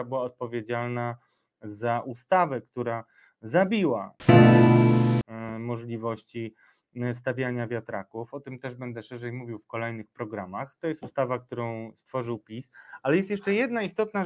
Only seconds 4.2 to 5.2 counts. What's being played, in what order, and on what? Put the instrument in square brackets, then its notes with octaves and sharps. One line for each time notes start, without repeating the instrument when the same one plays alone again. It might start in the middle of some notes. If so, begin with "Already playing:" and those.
[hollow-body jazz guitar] B2 D3 A3 B3 E4 F4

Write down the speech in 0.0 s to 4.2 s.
była odpowiedzialna za ustawę, która zabiła